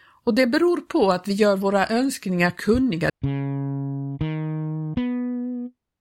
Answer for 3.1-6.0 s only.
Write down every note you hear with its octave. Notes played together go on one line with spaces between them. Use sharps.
C#3
D#3
B3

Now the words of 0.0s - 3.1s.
Och det beror på att vi gör våra önskningar kunniga.